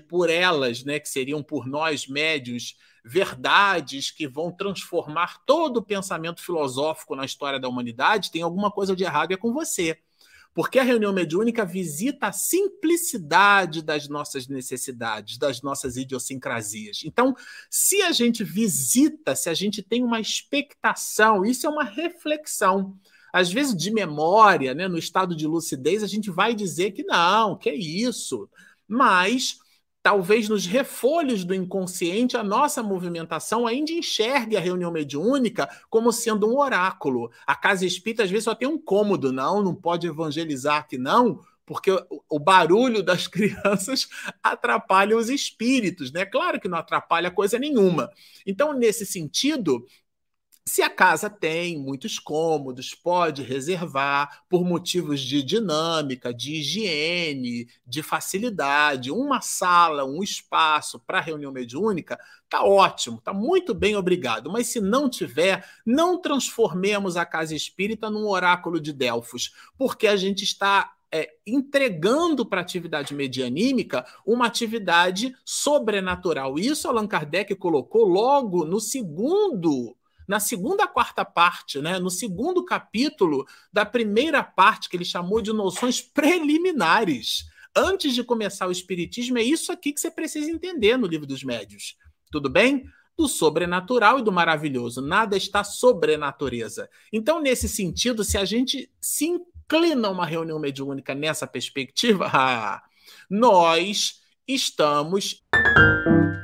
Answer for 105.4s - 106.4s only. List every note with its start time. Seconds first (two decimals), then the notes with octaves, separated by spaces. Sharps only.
105.53 A6
105.65 G#6
105.76 G#1 F6 G6
106.06 G2 E3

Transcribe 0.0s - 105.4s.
por elas, né, que seriam por nós médios, verdades que vão transformar todo o pensamento filosófico na história da humanidade, tem alguma coisa de errado é com você. Porque a reunião mediúnica visita a simplicidade das nossas necessidades, das nossas idiosincrasias. Então, se a gente visita, se a gente tem uma expectação, isso é uma reflexão. Às vezes, de memória, né, no estado de lucidez, a gente vai dizer que não, que é isso. Mas talvez nos refolhos do inconsciente, a nossa movimentação ainda enxergue a reunião mediúnica como sendo um oráculo. A casa espírita, às vezes, só tem um cômodo, não, não pode evangelizar aqui, não, porque o barulho das crianças atrapalha os espíritos, né? Claro que não atrapalha coisa nenhuma. Então, nesse sentido, se a casa tem muitos cômodos, pode reservar por motivos de dinâmica, de higiene, de facilidade, uma sala, um espaço para reunião mediúnica, tá ótimo, tá muito bem, obrigado. Mas se não tiver, não transformemos a casa espírita num oráculo de Delfos, porque a gente está é, entregando para a atividade medianímica uma atividade sobrenatural. Isso Allan Kardec colocou logo no segundo na segunda quarta parte, né, no segundo capítulo da primeira parte, que ele chamou de noções preliminares. Antes de começar o Espiritismo, é isso aqui que você precisa entender no livro dos médios. Tudo bem? do sobrenatural e do maravilhoso. Nada está sobre a natureza. Então, nesse sentido, se a gente se inclina a uma reunião mediúnica nessa perspectiva, nós estamos